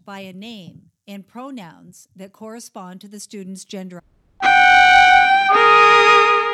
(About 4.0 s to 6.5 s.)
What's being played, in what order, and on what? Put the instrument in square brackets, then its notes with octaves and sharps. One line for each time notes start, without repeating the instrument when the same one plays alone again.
[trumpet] F#5 [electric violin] G5
[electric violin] G#4 A#4 [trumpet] D#6